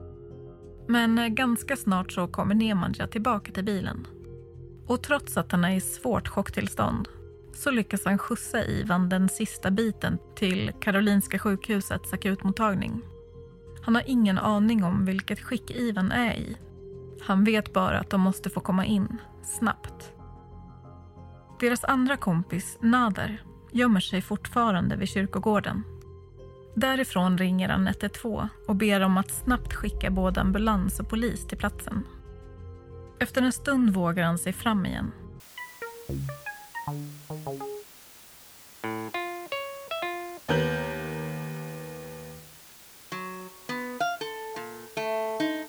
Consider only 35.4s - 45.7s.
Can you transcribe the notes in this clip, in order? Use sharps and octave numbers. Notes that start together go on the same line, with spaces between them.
B5
A#4
C#2
D5
G#5
A#5
D3
D#3
C#3
G#4
A2
F4
C#5
E5
F4
D#2 B3 A#4 G6 F#7
F#3
B3
F5
A4
A#2
A3
D#4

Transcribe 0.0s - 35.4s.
Men eh, ganska snart så kommer Nemanja tillbaka till bilen. Och trots att han är i svårt chocktillstånd så lyckas han skjutsa Ivan den sista biten till Karolinska sjukhusets akutmottagning. Han har ingen aning om vilket skick Ivan är i. Han vet bara att de måste få komma in, snabbt. Deras andra kompis, Nader, gömmer sig fortfarande vid kyrkogården. Därifrån ringer han 112 och ber om att snabbt skicka både ambulans och polis till platsen. Efter en stund vågar han sig fram igen